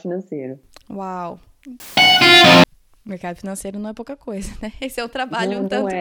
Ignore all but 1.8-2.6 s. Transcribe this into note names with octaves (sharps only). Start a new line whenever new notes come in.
F#5
F4
F2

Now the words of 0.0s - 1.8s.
financeiro. Uau!